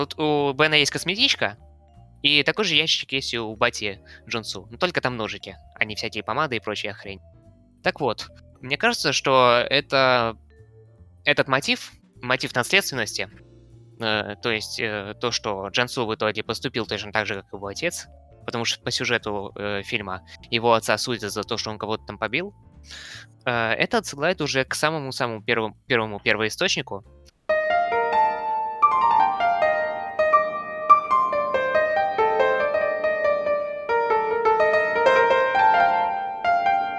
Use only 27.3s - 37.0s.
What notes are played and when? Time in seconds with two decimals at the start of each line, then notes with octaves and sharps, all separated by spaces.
27.49 D#5
27.70 F5
27.92 A#4
28.13 A5
28.82 D6
28.91 C6
29.01 A#5
29.11 A5
29.20 G5
29.40 F5
29.62 D#5
30.19 D#5
30.33 D6
30.90 D6
31.11 C6
31.33 D5
31.54 C5
31.75 D#5
31.96 G5
32.18 A4
32.40 C5
32.60 D5
32.74 D#5
32.81 D5
33.04 D#5
33.24 D5
33.46 D5
33.89 A#4
34.10 A4
34.31 A#4
34.45 A4
34.60 D#5
34.73 D#5
34.96 A#4
35.06 C5
35.16 A#4
35.30 C5
35.55 G5
35.59 A5
35.74 F5
35.80 G5
36.44 F5
36.66 G5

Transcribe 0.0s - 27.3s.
Вот у Бена есть косметичка, и такой же ящичек есть у Бати Джонсу. Но только там ножики, а не всякие помады и прочая хрень. Так вот, мне кажется, что это этот мотив, мотив наследственности, то есть э, то, что Джансу в итоге поступил точно так же, как его отец, потому что по сюжету э, фильма его отца судят за то, что он кого-то там побил, это отсылает уже к самому-самому первому, первому первоисточнику,